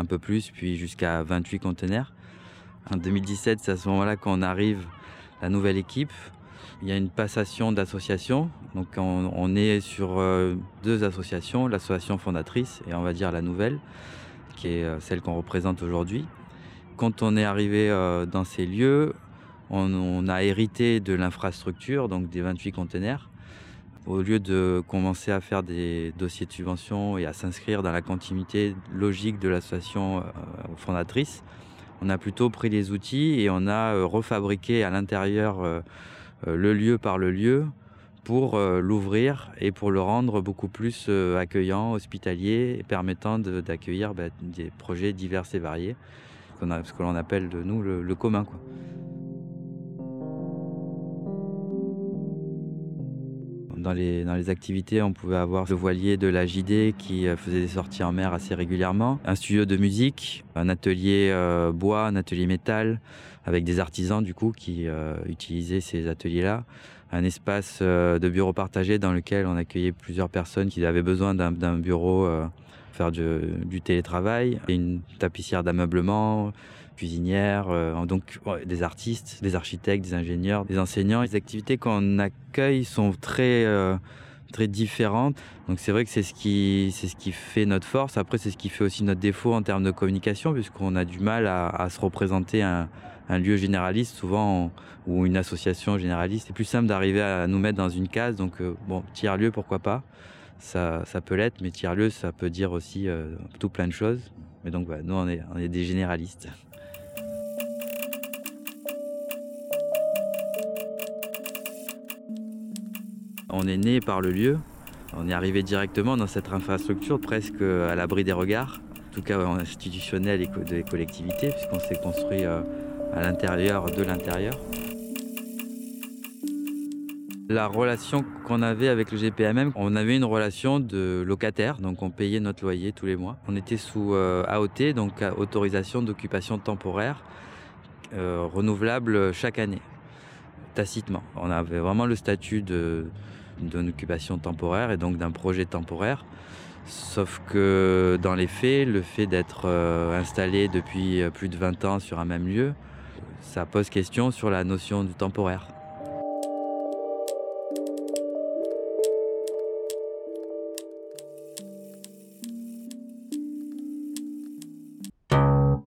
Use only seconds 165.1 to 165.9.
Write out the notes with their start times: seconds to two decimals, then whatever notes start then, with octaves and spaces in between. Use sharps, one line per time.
165.32 C#2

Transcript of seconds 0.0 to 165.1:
peu plus, puis jusqu'à 28 conteneurs. En 2017, c'est à ce moment-là qu'on arrive la nouvelle équipe. Il y a une passation d'associations. Donc on, est sur euh, deux associations, l'association fondatrice et on va dire la nouvelle, qui est euh, celle qu'on représente aujourd'hui. Quand on est arrivé euh, dans ces lieux, on a hérité de l'infrastructure, donc des 28 conteneurs. Au lieu de commencer à faire des dossiers de subvention et à s'inscrire dans la continuité logique de l'association fondatrice, on a plutôt pris les outils et on a refabriqué à l'intérieur euh, le lieu par le lieu pour euh, l'ouvrir et pour le rendre beaucoup plus euh, accueillant, hospitalier, et permettant d'accueillir bah, des projets divers et variés, ce que l'on appelle de nous le, commun. Dans les, activités, on pouvait avoir le voilier de la JD qui faisait des sorties en mer assez régulièrement, un studio de musique, un atelier bois, un atelier métal, avec des artisans du coup qui euh, utilisaient ces ateliers-là. Un espace euh, de bureau partagé dans lequel on accueillait plusieurs personnes qui avaient besoin d'un bureau euh, faire du, télétravail, une tapissière d'ameublement, cuisinière, donc des artistes, des architectes, des ingénieurs, des enseignants. Les activités qu'on accueille sont très très différentes. Donc c'est vrai que c'est ce qui c'est ce qui fait notre force. Après c'est ce qui fait aussi notre défaut en termes de communication puisqu'on a du mal à, se représenter un, lieu généraliste souvent ou une association généraliste. C'est plus simple d'arriver à nous mettre dans une case. Donc euh, bon, tiers-lieu, pourquoi pas ça, peut l'être, mais tiers-lieu, ça peut dire aussi euh, tout plein de choses. Mais donc nous, on est, on est des généralistes. On est né par le lieu. On est arrivé directement dans cette infrastructure, presque à l'abri des regards, en tout cas institutionnel et des collectivités, puisqu'on s'est construit euh, à l'intérieur de l'intérieur. La relation qu'on avait avec le GPMM, on avait une relation de locataire, donc on payait notre loyer tous les mois. On était sous euh, AOT, donc autorisation d'occupation temporaire, euh, renouvelable chaque année, tacitement. On avait vraiment le statut d'une occupation temporaire et donc d'un projet temporaire. Sauf que dans les faits, le fait d'être euh, installé depuis plus de 20 ans sur un même lieu, ça pose question sur la notion du temporaire.